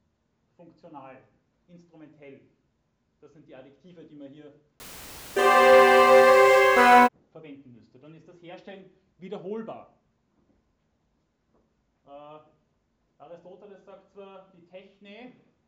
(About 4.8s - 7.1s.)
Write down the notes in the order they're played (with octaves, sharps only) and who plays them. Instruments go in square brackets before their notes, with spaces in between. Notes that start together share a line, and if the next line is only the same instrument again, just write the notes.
[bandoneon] B3 D5 [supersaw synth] G4 C5
[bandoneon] C#5 C6
[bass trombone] B3 [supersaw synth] F#5 E6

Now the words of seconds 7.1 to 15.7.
verwenden müsste. Dann ist das Herstellen wiederholbar. Äh, Aristoteles sagt zwar, die Techne,